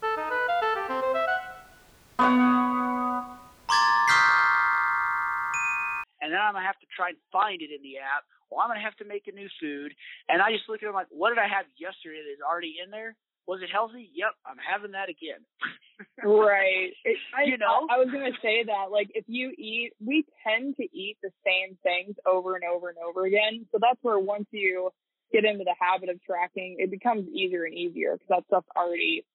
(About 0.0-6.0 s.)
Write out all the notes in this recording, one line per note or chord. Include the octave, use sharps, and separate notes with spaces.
A4
D#4
B4
F5
A4
G4
C4
C5
E5
F#5
B3 C#5 F#5
A#5 C6 D6 G#6 A6
C#6 D#6 F6 G6 B6 C7
D#7